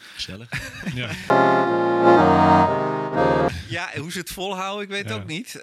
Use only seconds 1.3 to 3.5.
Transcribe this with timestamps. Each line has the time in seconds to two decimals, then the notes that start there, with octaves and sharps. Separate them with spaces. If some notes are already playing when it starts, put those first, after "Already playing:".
Already playing: C3 F3 G#3 C#4 F4
1.67 A#2 F3 G#3
2.06 F4
2.16 F#2 D#3 F#3 A#3 D#4
2.66 C3 D#3 G#3
3.15 D#2 C#3 F3 A#3 D#4